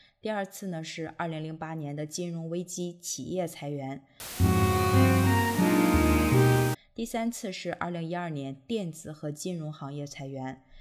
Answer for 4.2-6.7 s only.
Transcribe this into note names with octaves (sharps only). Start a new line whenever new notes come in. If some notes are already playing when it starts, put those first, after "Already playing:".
F2 G#2 C#3 F3 F#4
G2 C4
A#3 A#5
A#2 F#3 G#3 D4 D#4 F4
D#2
B2 G4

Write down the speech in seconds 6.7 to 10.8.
第三次是二零一二年电子和金融行业裁员，